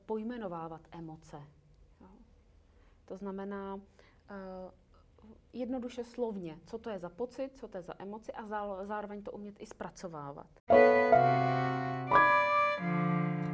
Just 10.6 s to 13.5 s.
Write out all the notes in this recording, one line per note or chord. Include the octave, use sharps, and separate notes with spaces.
B3 A4 B4 C#5 F5
C3 F#4 F5
D5 B5 D6 G#6
D3 F3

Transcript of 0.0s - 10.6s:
pojmenovávat emoce. To znamená, jednoduše slovně, co to je za pocit, co to je za emoci a zároveň to umět i zpracovávat.